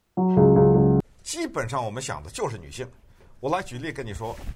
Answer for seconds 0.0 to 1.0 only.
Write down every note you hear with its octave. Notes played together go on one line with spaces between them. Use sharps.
F#3
C#2
C#2
C#2